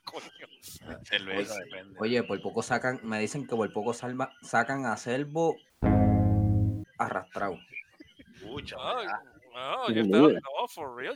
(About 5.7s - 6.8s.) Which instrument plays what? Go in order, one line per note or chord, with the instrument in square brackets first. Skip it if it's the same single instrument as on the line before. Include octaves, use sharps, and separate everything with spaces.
[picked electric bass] G#1 F2 G#2